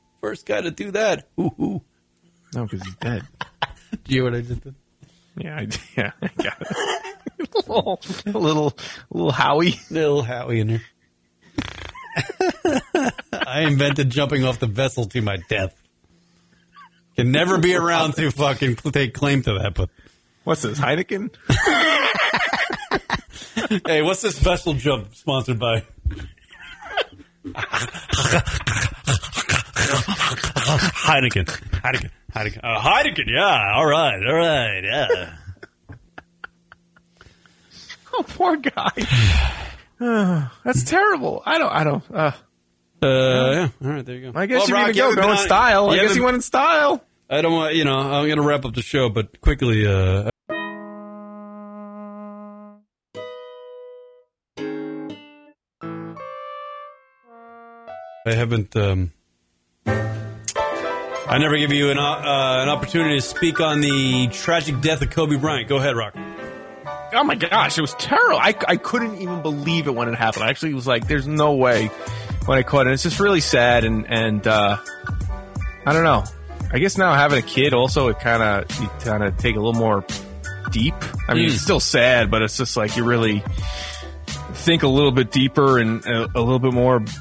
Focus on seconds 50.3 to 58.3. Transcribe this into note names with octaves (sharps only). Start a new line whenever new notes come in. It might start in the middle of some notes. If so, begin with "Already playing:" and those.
G#3 E4 D#5
B4 D#5
D#3 C4 C#4 G#4
D4
A2 E3 E6
C5 D5 C#6
A#3
E5 F#5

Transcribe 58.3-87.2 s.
I haven't, um, I never give you an, uh, an opportunity to speak on the tragic death of Kobe Bryant. Go ahead, Rock. Oh my gosh, it was terrible. I, I couldn't even believe it when it happened. I actually was like, there's no way when I caught it. It's just really sad and, and, uh, I don't know. I guess now having a kid also, it kind of, you kind of take a little more deep. I mean, Mm. it's still sad, but it's just like you really think a little bit deeper and a, a little bit more